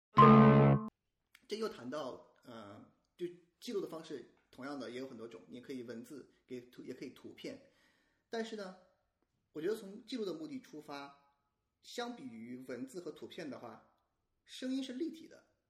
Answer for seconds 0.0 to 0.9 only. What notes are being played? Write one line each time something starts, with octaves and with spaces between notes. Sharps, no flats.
C#2 A3 A4 C6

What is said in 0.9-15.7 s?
这又谈到，呃，就记录的方式，同样的也有很多种，你可以文字，给图，也可以图片。但是呢，我觉得从记录的目的出发，相比于文字和图片的话，声音是立体的，